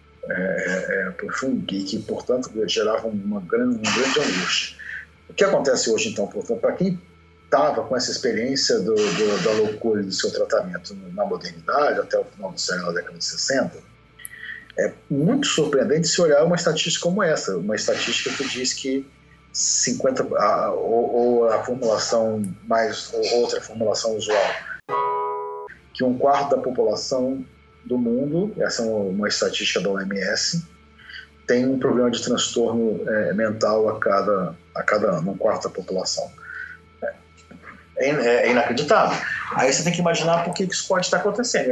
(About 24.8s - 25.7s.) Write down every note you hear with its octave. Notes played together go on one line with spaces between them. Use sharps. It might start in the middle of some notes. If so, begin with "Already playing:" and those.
G#4 B4 D#5 F5 B5 C#6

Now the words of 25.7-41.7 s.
que um quarto da população do mundo, essa é uma estatística da OMS, tem um problema de transtorno é, mental a cada, a cada ano, um quarto da população. É, é, inacreditável. Aí você tem que imaginar por que isso pode estar acontecendo.